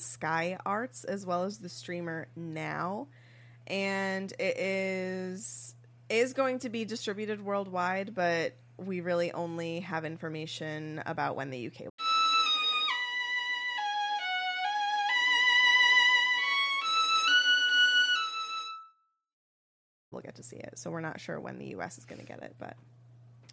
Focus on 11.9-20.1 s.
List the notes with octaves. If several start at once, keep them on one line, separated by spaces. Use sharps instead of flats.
E6
D#6
B5
G#5
F#5
G#5
B5
C#6
E6
F#6
F#6
E6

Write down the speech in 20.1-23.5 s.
will get to see it. So we're not sure when the US is going to get it, but